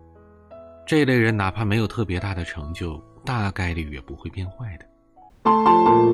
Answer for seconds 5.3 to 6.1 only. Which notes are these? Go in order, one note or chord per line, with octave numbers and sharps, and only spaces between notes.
A3 A5 C6
F3 A5 C6
A#2 A5 C6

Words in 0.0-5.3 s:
这类人哪怕没有特别大的成就，大概率也不会变坏的。